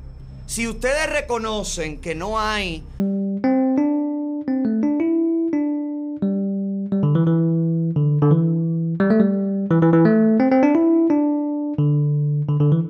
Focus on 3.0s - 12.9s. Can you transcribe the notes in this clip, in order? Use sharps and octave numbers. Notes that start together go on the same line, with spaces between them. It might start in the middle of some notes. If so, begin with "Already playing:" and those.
Already playing: G3
C4
D4
C4
A3
D4
E4
D4
G3
G3
D3
E3
E3
D3
D3
E3
G3
A3
G3
E3
E3
E3
A3
C4
C4
D4
E4
D4
D3
D3
D3
E3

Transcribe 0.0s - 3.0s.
Si ustedes reconocen que no hay